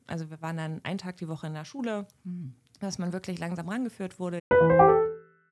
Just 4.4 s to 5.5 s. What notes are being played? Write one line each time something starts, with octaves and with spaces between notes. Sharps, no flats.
B4
E3
C5
G4
A4